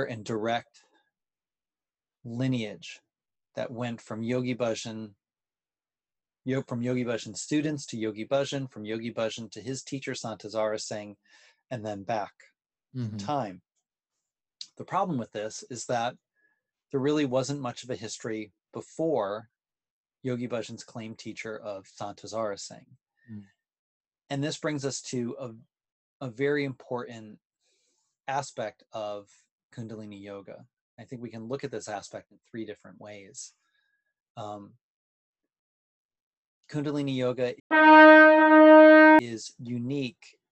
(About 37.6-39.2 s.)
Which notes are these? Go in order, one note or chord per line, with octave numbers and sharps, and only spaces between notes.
D#4
D#4